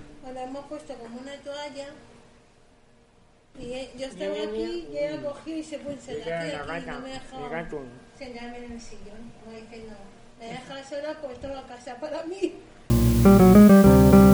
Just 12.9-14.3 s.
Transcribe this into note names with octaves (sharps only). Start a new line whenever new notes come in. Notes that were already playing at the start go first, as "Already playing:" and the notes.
Already playing: B1 A#2
G3
F#3
G#3
G3
D2 C3 G3
G3